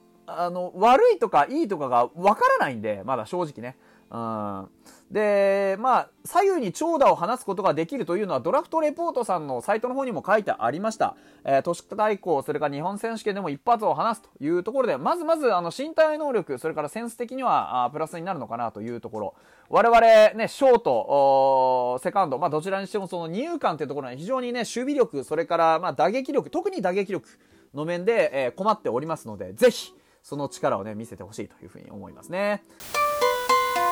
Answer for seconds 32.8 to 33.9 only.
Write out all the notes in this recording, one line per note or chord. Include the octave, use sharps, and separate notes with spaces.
D5 D6
B4 C6
B4 C6
F4